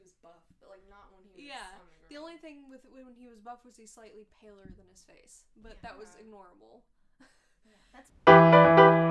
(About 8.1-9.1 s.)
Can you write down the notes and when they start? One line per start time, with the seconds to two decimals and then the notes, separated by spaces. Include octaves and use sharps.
8.27 E3 G4 B4
8.52 B4 D5
8.64 E3
8.77 G4 B4